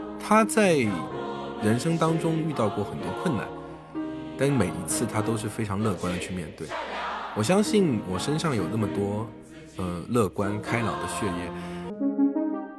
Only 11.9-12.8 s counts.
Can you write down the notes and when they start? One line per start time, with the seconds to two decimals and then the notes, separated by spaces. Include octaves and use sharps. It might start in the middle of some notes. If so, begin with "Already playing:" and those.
Already playing: G#3
12.00 C#4
12.18 C#4
12.35 D#4
12.53 G4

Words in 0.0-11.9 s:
他在人生当中遇到过很多困难，但每一次他都是非常乐观的去面对。我相信我身上有那么多呃乐观开朗的血液，